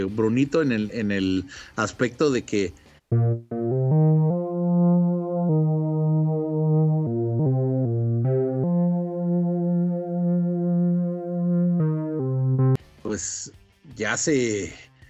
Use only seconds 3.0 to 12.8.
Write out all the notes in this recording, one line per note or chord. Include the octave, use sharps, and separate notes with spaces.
A#2
A#2
C3
D#3
F3
D#3
A#2
D#3
C3
A#2
C3
F3
D#3
C3
C3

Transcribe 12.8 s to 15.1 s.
pues ya se,